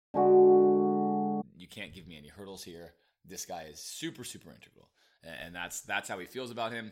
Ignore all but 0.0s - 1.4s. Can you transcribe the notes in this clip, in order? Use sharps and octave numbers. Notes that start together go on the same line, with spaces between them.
D3 G#3 F#4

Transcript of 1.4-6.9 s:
you can't give me any hurdles here. This guy is super, super integral." And that's that's how he feels about him.